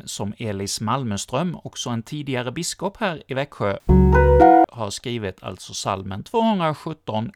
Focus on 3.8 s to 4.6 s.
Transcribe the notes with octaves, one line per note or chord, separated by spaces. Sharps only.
C#2 F#3
A#4 B4
E4 F5 F#5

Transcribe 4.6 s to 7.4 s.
har skrivit alltså salmen 217,